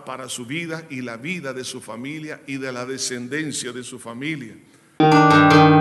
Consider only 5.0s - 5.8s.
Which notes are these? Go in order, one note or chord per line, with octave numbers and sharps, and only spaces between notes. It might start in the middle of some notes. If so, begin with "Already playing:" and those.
Already playing: D#3
D4
G2
D#3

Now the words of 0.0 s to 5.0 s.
para su vida y la vida de su familia y de la descendencia de su familia.